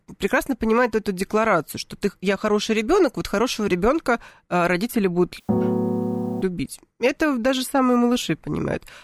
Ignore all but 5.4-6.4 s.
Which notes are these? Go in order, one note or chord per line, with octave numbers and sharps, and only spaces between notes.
A2 F#3 B3